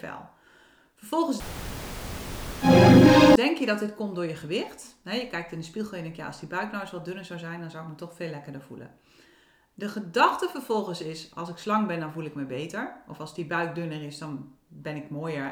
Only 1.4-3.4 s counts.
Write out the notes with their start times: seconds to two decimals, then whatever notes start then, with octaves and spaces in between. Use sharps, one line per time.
2.60 G2 B2 F3 C4 G#5
2.99 D4 D#4 C5 G#5 A#5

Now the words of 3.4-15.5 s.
denk je dat dit komt door je gewicht. je kijkt in de spiegel en denkt, ja, als die buik nou eens wat dunner zou zijn, dan zou ik me toch veel lekkerder voelen. De gedachte vervolgens is, als ik slang ben, dan voel ik me beter. Of als die buik dunner is, dan ben ik mooier